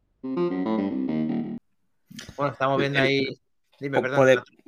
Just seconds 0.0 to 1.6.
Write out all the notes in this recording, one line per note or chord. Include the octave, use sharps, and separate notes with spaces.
C3
F3
F#2
A2
G2
C2
D#2
D#1
D#1